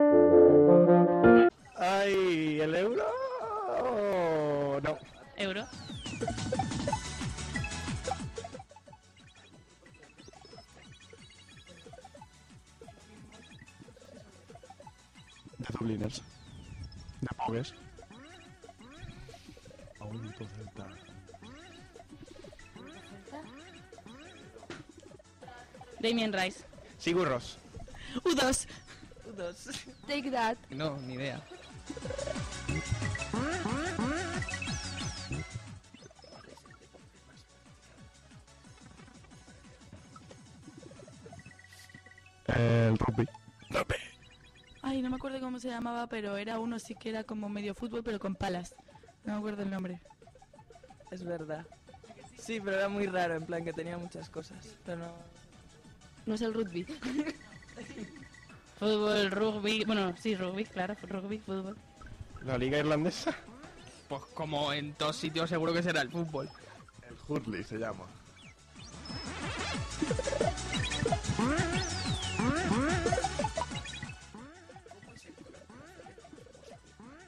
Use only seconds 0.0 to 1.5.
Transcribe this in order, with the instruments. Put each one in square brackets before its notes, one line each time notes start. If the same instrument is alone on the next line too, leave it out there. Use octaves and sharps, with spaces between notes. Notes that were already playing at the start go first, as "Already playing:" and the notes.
Already playing: [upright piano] D4
[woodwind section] F2
F2
D3
F3
F3
F3
[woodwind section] A#3 [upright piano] F4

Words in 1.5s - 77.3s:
¡Ay! ¿El euro? No. ¿Euro? Damien Rice. Sigurros. U2. U2. Take that. No, ni idea. El rugby. Ay, no me acuerdo cómo se llamaba, pero era uno sí que era como medio fútbol, pero con palas. No me acuerdo el nombre. Es verdad. Sí, pero era muy raro, en plan que tenía muchas cosas. Pero no. No es el rugby. Fútbol, rugby. Bueno, sí, rugby, claro. Rugby, fútbol. ¿La liga irlandesa? Pues como en todos sitios seguro que será el fútbol. El Hurley se llama.